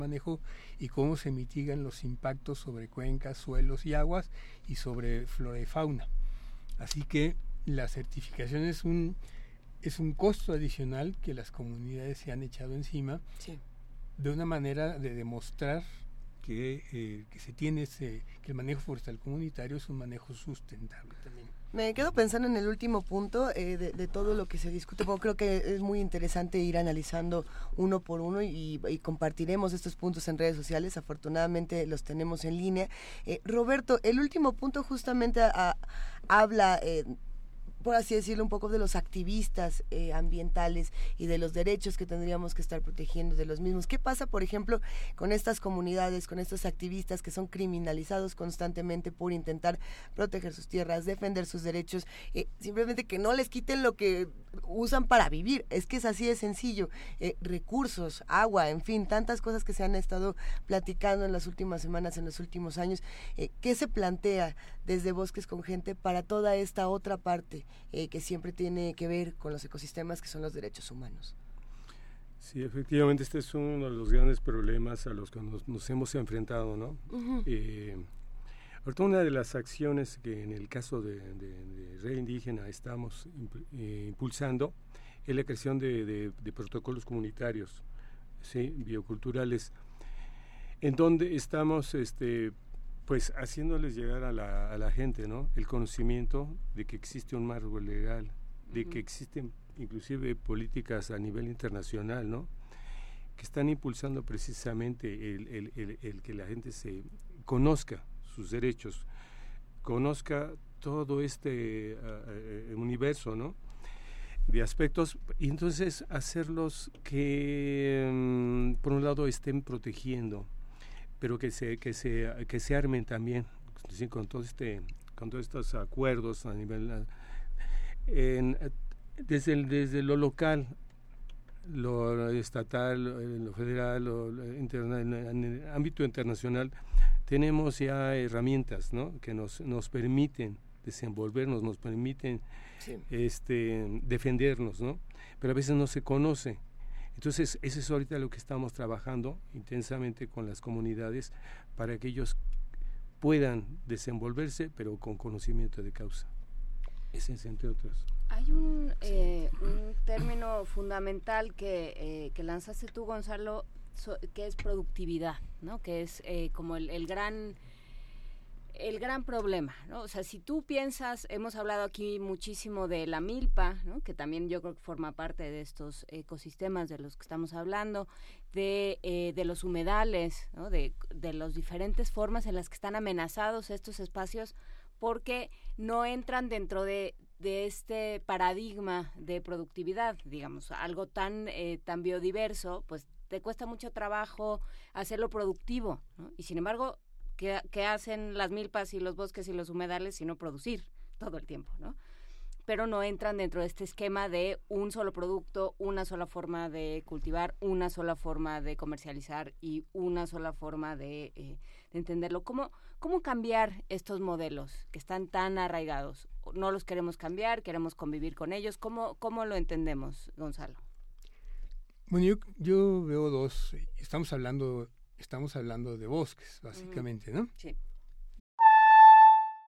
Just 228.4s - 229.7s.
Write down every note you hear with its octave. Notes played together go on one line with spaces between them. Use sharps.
A5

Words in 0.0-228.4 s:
manejo y cómo se mitigan los impactos sobre cuencas, suelos y aguas y sobre flora y fauna. Así que la certificación es un es un costo adicional que las comunidades se han echado encima de una manera de demostrar que, eh, que se tiene ese, que el manejo forestal comunitario es un manejo sustentable también. Me quedo pensando en el último punto eh, de, todo lo que se discute, porque creo que es muy interesante ir analizando uno por uno y, compartiremos estos puntos en redes sociales. Afortunadamente los tenemos en línea. Eh, Roberto, el último punto justamente habla por así decirlo, un poco de los activistas eh, ambientales y de los derechos que tendríamos que estar protegiendo de los mismos. ¿Qué pasa, por ejemplo, con estas comunidades, con estos activistas que son criminalizados constantemente por intentar proteger sus tierras, defender sus derechos, eh, simplemente que no les quiten lo que usan para vivir? Es que es así de sencillo. Eh, recursos, agua, en fin, tantas cosas que se han estado platicando en las últimas semanas, en los últimos años. ¿Qué se plantea desde Bosques con Gente para toda esta otra parte? Eh, que siempre tiene que ver con los ecosistemas que son los derechos humanos. Sí, efectivamente, este es uno de los grandes problemas a los que nos, hemos enfrentado, ¿no? Eh, ahorita una de las acciones que en el caso de, de, Indígena estamos eh, impulsando es la creación de, protocolos comunitarios, ¿sí? bioculturales, en donde estamos este, pues haciéndoles llegar a la, a la gente ¿no? el conocimiento de que existe un marco legal, de que existen inclusive políticas a nivel internacional, ¿no? que están impulsando precisamente el, el, el, que la gente se conozca sus derechos, conozca todo este ah, eh, universo, ¿no? de aspectos y entonces hacerlos que mm, por un lado estén protegiendo pero que se, que se, que se armen también con todo este con todos estos acuerdos a nivel en, desde el, desde lo local lo estatal lo federal lo, en el ámbito internacional tenemos ya herramientas ¿no? que nos, nos permiten desenvolvernos nos permiten este defendernos no pero a veces no se conoce entonces, eso es ahorita lo que estamos trabajando intensamente con las comunidades para que ellos puedan desenvolverse, pero con conocimiento de causa. Ese es entre otros. Hay un, eh, un término fundamental que, eh, que lanzaste tú, Gonzalo, que es productividad, ¿no? que es eh, como el, el gran el gran problema, ¿no? O sea, si tú piensas, hemos hablado aquí muchísimo de la milpa, ¿no? Que también yo creo que forma parte de estos ecosistemas de los que estamos hablando, de, eh, de los humedales, ¿no? De, de las diferentes formas en las que están amenazados estos espacios porque no entran dentro de, de este paradigma de productividad, digamos, algo tan, eh, tan biodiverso, pues te cuesta mucho trabajo hacerlo productivo, ¿no? Y sin embargo, que, hacen las milpas y los bosques y los humedales, sino producir todo el tiempo, ¿no? pero no entran dentro de este esquema de un solo producto, una sola forma de cultivar, una sola forma de comercializar y una sola forma de, eh, entenderlo. ¿Cómo, ¿Cómo cambiar estos modelos que están tan arraigados? No los queremos cambiar, queremos convivir con ellos. ¿Cómo, cómo lo entendemos, Gonzalo? Bueno, yo, yo veo dos. Estamos hablando estamos hablando de bosques, básicamente, ¿no? Sí.